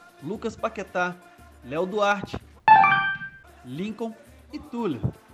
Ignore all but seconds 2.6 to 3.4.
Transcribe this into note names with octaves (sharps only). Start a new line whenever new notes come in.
A5
G5
D6
G6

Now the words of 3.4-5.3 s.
Lincoln e Túlio,